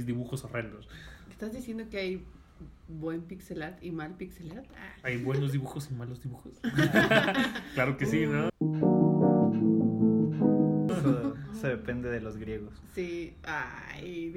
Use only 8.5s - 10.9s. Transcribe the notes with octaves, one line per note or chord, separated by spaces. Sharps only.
D#3
F#3 A#3 D4
D#3
F#3 A#3 D4
A2
E3 A3
A2
E3 A3
D#3
G#3 B3 D#4
D#3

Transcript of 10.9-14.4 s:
Eso, eso depende de los griegos. Sí, ay.